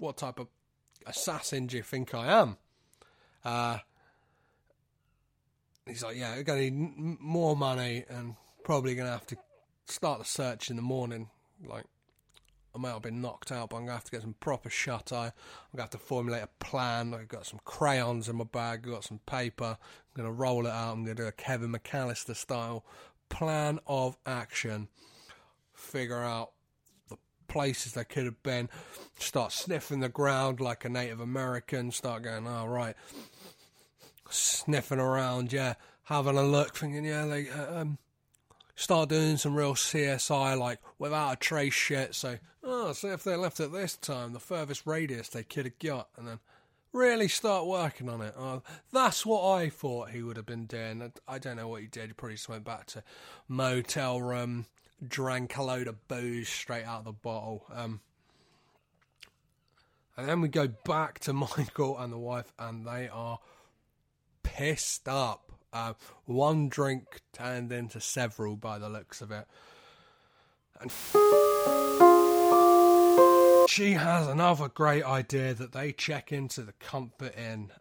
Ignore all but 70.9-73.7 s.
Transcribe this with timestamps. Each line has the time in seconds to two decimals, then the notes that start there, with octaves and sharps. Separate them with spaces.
71.14 G#4
71.32 D5
71.66 C#4
72.00 F4
72.52 D6
73.18 C5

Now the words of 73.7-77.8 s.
she has another great idea that they check into the Comfort Inn.